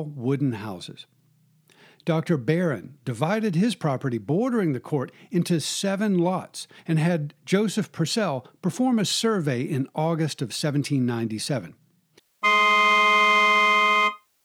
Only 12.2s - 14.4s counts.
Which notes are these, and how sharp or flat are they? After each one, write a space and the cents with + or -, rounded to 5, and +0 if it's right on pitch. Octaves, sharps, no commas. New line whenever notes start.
G#3 +35 C6 +0 D#6 +0